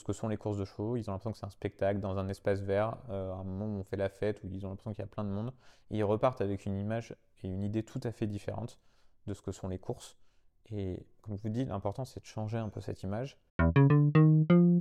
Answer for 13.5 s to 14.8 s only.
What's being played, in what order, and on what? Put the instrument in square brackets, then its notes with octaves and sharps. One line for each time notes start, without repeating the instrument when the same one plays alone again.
[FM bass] E2
C#3
D3
D#3
F3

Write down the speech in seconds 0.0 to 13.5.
ce que sont les courses de chevaux. Ils ont l'impression que c'est un spectacle dans un espace vert, euh, un moment où on fait la fête, où ils ont l'impression qu'il y a plein de monde. Ils repartent avec une image et une idée tout à fait différente de ce que sont les courses. Et comme je vous dis, l'important c'est de changer un peu cette image.